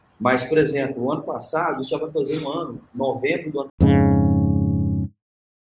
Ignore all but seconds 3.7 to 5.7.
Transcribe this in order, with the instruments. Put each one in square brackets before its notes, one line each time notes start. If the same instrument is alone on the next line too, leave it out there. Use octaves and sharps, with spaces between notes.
[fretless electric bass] F2 G#2 C#3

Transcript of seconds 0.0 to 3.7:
Mas, por exemplo, o ano passado, isso já vai fazer um ano, novembro do ano